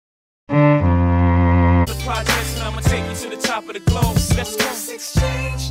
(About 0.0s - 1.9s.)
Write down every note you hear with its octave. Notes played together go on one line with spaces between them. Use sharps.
D3
F2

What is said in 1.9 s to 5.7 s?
the projects, and I'ma take you to the top of the globe. Let's go. Let's exchange